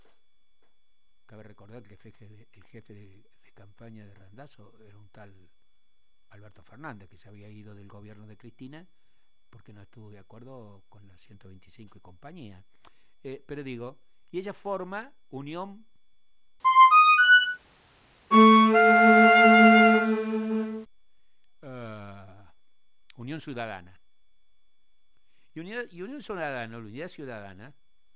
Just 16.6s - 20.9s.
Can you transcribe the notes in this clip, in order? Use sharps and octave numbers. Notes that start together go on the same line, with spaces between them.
C6
D#6
F#6
A3 C#6
F5